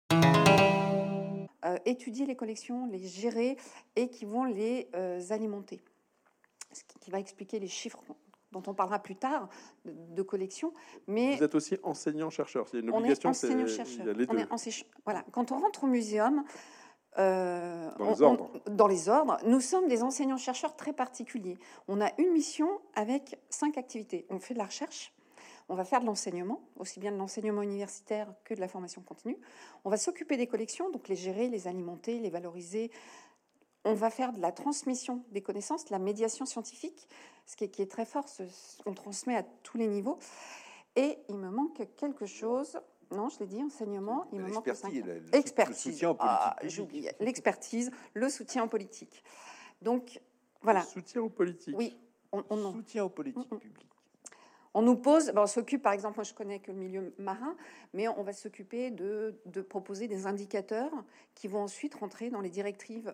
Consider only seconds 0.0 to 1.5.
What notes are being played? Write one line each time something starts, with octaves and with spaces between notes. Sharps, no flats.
E3
C#3
G#3
G3
G3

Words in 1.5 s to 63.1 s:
euh, étudier les collections, les gérer et qui vont les euh, alimenter. Ce qui, qui va expliquer les chiffres dont on parlera plus tard de, de collections. Mais Vous êtes aussi enseignant-chercheur. C'est une obligation, enseignant-chercheur. On est ense- Voilà. Quand on rentre au muséum, euh, Dans on- les ordres. on- dans les ordres, nous sommes des enseignants-chercheurs très particuliers. On a une mission avec cinq activités. On fait de la recherche, on va faire de l'enseignement, aussi bien de l'enseignement universitaire que de la formation continue. On va s'occuper des collections, donc les gérer, les alimenter, les valoriser. On va faire de la transmission des connaissances, de la médiation scientifique, ce qui est, qui est très fort. ce- on transmet à tous les niveaux. Et il me manque quelque chose. Non, je l'ai dit, enseignement. Il me manque L'expertise, le- le sou- le Expertise. soutien en politique Ah. L'expertise, le soutien en politique. Donc, voilà. Le soutien aux politiques. Oui, on, on en- Soutien aux politiques Mm, mm. publiques. On nous pose, ben, on s'occupe, par exemple, moi je connais que le milieu marin, mais on va s'occuper de, de proposer des indicateurs qui vont ensuite rentrer dans les directives